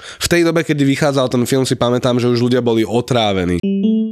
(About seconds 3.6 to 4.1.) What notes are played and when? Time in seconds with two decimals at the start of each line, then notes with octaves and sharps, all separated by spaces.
3.63 G3
3.83 A3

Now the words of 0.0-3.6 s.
V tej dobe, kedy vychádzal ten film, si pamätám, že už ľudia boli otrávení.